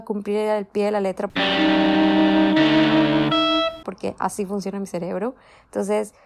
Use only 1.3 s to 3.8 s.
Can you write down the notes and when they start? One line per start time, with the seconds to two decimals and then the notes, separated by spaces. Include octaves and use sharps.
1.36 F#2 G3
1.57 D#4
2.57 D3 A3
3.32 E5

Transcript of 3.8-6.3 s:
porque así funciona mi cerebro. Entonces